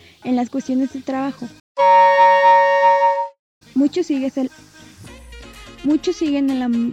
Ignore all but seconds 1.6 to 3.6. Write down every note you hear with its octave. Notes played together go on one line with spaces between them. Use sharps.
C#5 A#5